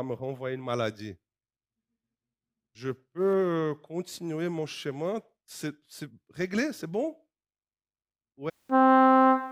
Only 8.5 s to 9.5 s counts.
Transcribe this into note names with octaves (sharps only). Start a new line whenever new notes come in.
C4